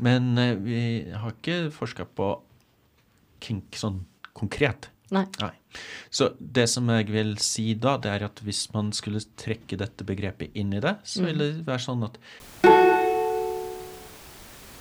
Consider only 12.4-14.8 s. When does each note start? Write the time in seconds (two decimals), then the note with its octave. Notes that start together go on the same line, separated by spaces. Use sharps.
12.64 F#4 A4